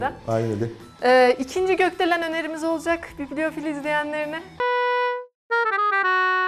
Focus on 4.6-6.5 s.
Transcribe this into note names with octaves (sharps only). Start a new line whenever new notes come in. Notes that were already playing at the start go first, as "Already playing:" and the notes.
Already playing: B4
A#4
A4
G4
G#4
G4
F#4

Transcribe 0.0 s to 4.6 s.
da. Aynen öyle. E, ikinci gökdelen önerimiz olacak bibliofil izleyenlerine.